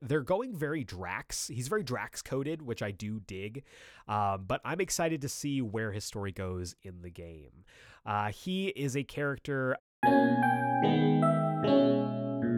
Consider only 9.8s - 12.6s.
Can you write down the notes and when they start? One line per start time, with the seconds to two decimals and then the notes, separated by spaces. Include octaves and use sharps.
10.03 B2 A#3 C#4 G#5
10.43 G5
10.82 D#3 G#3 B3
11.22 E5
11.63 B2 G#3 C#4
12.42 A#2